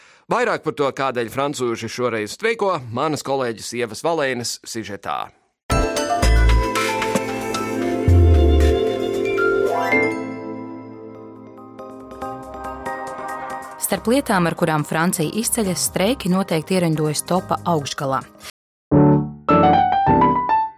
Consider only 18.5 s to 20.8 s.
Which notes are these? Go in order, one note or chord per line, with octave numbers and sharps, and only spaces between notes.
D2 D3 F#3 A3
F#2 E3 A3 D4 E6
F#5
G5
F#5
G5
C2 C3 E3 B3 D4 A5
B5
B5
A5